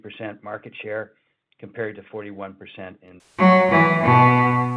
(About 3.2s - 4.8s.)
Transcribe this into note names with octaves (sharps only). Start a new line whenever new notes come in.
F#3
E3
B2